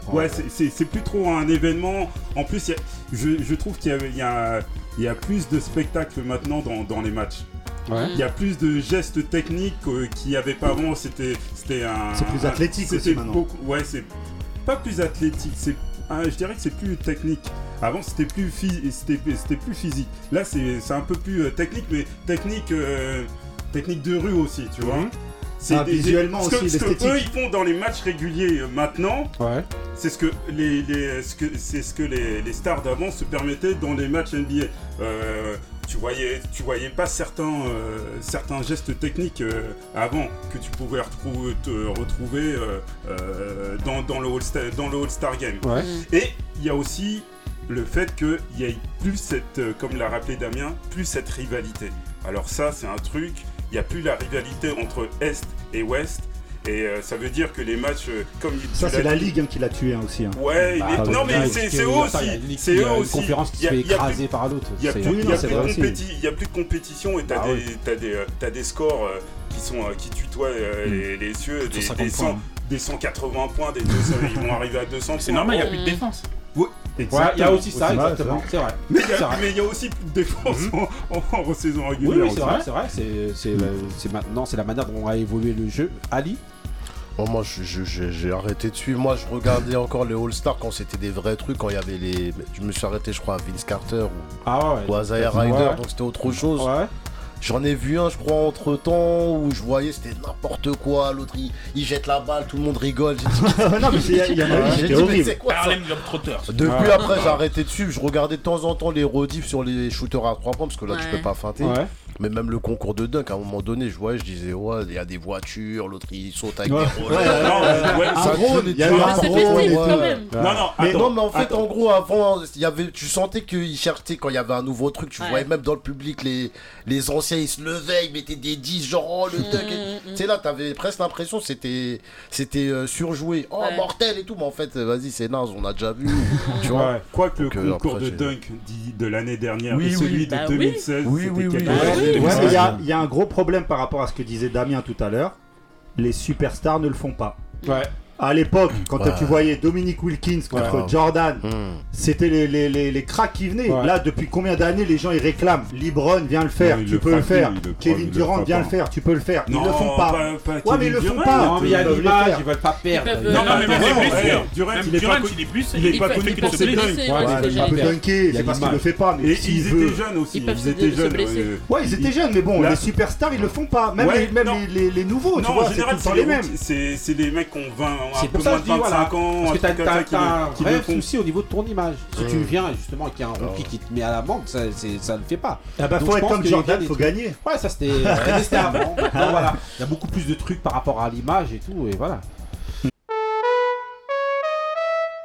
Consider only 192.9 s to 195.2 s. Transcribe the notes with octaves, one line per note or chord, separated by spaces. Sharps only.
A4
B4
C#5
D#5
E5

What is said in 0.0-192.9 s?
quoi. Ouais, c'est- plus trop un événement. En plus, il y a- je, je trouve qu'il y a plus de spectacles maintenant dans, dans les matchs. Ouais. Il y a plus de gestes techniques euh, qu'il n'y avait pas avant. C'était c'était un. C'est plus un- athlétique c'était aussi maintenant. beaucoup- Ouais, c'est pas plus athlétique. C'est ah, je dirais que c'est plus technique. Avant, c'était plus phy- c'était c'était plus physique. Là, c'est c'est un peu plus euh, technique, mais technique euh, technique de rue aussi, tu vois. Mhm. C'est Ah, visuellement ce que- aussi, ce que eux ils font dans les matchs réguliers euh, maintenant. Ouais. C'est ce que les, les ce que c'est ce que les, les stars d'avant se permettaient dans les matchs NBA. Euh, tu voyais tu voyais pas certains euh, certains gestes techniques euh, avant que tu pouvais retrouver te retrouver euh, dans, dans le All Star dans le All Star Game. Ouais. Et il y a aussi le fait qu'il y ait plus cette, comme l'a rappelé Damien, plus cette rivalité. Alors ça, c'est un truc, il n'y a plus la rivalité entre Est et Ouest. Et euh, ça veut dire que les matchs, euh, comme tu Ça, c'est la ligue hein, qui l'a tué hein, aussi. hein. Ouais, Bah, les- non mais c'est eux il aussi, une- c'est il eux aussi. conférence qui Il se fait il écraser par l'autre. Il y a C'est- plus, oui, il de aussi. compéti- il y a plus de compétition et t'as Ah des, ouais. t'as des, euh, t'as des scores euh, qui sont euh, qui tutoient euh, les, les cieux, des, 150 des, 100 points. des 180 points, des 200, ils vont arriver à 200 C'est normal, il n'y a plus de Mhm. défense. Ouais, Ouais, il y a aussi ça, exactement. C'est vrai. Mais il y, a- il y aussi plus de défense en, en, en saison Oui, régulière. oui, c'est vrai, c'est vrai. Euh, c'est maintenant, c'est la manière dont a évolué le jeu. Ali Bon, moi, j'ai arrêté de suivre. Moi, je regardais encore les All-Stars quand c'était des vrais trucs, quand il y avait les. Je me suis arrêté, je crois, à Vince Carter ou, Ah ouais. ou à Ouais. Donc c'était autre chose. Ouais. J'en ai vu un, je crois, entre temps, où je voyais c'était n'importe quoi. L'autre, il, il jette la balle, tout le monde rigole. J'ai dit, non, mais c'est- il y en a eu, j'ai dit, mais c'est quoi ça. Depuis Ouais. après, j'ai arrêté de suivre. Je regardais de temps en temps les rediffs sur les shooters à 3 points, parce que là, tu peux pas feinter. Mais même le concours de dunk, à un moment donné, je voyais, je disais, ouais, il y a des voitures, l'autre, il saute avec Ouais. des rollers. Ouais, Non, mais- ouais, Un tue il y a eu un quand même. Non, non, Mais attends, non, mais en fait, attends. en gros, avant, il y avait, tu sentais qu'ils cherchaient quand il y avait un nouveau truc. Tu Ouais. voyais même dans le public, les, les anciens, ils se levaient, ils mettaient des 10, genre, oh, le dunk. et- Mm, mm, Tu sais, là, t'avais presque l'impression que c'était, c'était euh, surjoué. Oh, Ouais. mortel et tout. Mais en fait, euh, vas-y, c'est naze, on a déjà vu. tu vois. Ouais. Quoique le concours après, de dunk dit de l'année dernière Oui, et celui oui. de Bah oui. 2016, Oui, c'était oui, oui. Oui. Ouais, il y, a- y a un gros problème par rapport à ce que disait Damien tout à l'heure. Les superstars ne le font pas. Ouais. À l'époque, quand Ouais. tu voyais Dominique Wilkins contre Ouais. Jordan, Hmm. c'était les, les, les, les cracks qui venaient. Ouais. Là, depuis combien d'années les gens ils réclament LeBron, viens le faire, Non, tu le peux le faire. le Kevin Durant, viens le faire, tu peux le faire. Ils Non, le font pas. pas Ouais, mais ils le font Durant. pas. Non, mais il y a ils l'image, ils veulent pas perdre. peuvent, Ils- euh, Non, mais même non, les blessures. Durant, Même il est Durant, pas il est plus. il est pas connu pour que ses se dunks. ils il pas peut dunker, c'est parce qu'il le fait pas. Mais ils étaient jeunes aussi, Ils ils étaient jeunes. Ouais, ils étaient jeunes, mais bon, les superstars ils le font pas. Même, les, non. les, les, les nouveaux, tu Non, vois, c'est les les mêmes. c'est des mecs qui ont 20, un C'est pour ça moins que de je dis, voilà. 25 ans, Parce que t'as ça qui un qui vrai souci au niveau de ton image. Si tu Mm. viens justement et qu'il y a un rookie qui te met à l'amende, ça, c'est- ça le fait pas. Ah bah, Donc, faut je être pense comme Jordan, faut gagner. Ouais, ça c'était c'était avant. Voilà, il y a beaucoup plus de trucs par rapport à l'image et tout, et voilà.